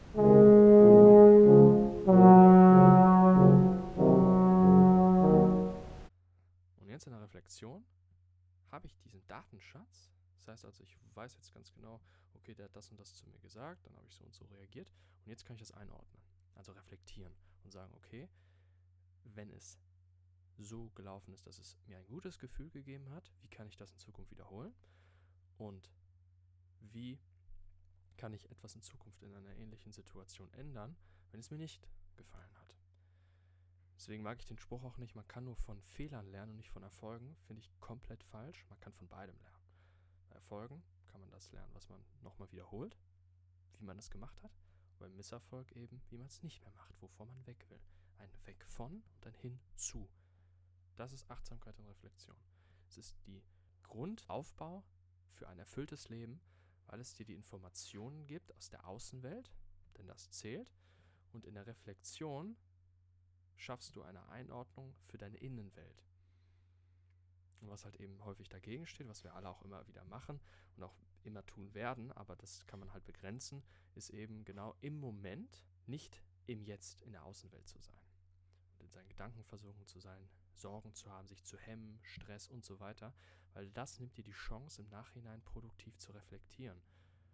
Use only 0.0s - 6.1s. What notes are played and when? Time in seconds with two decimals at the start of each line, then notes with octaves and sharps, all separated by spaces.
0.17 C#2 C3 D#3 G#3
0.80 C2 A#2 F3
1.43 C#2 C#3 F3
2.07 C2 A#2 F3 F#3
2.70 C#2 C#3 F3
3.33 D#2 C#3 F3
3.96 F2 C3 D#3 F#3
4.59 F#2 C#3 F3
5.22 D#2 D#3